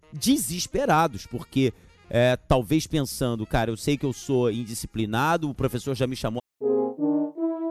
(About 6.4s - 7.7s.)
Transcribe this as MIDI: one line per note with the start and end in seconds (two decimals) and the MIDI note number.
6.61 6.86 48
6.61 6.86 58
6.61 6.86 60
6.61 6.86 68
6.99 7.24 51
6.99 7.24 62
7.37 7.67 64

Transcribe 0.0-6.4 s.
desesperados, porque é, talvez pensando, cara, eu sei que eu sou indisciplinado, o professor já me chamou